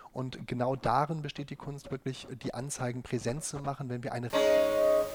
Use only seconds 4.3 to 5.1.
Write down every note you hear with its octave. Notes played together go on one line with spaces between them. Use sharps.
G#3 C#4 D#4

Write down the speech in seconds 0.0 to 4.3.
Und genau darin besteht die Kunst, wirklich die Anzeigen präsent zu machen, wenn wir eine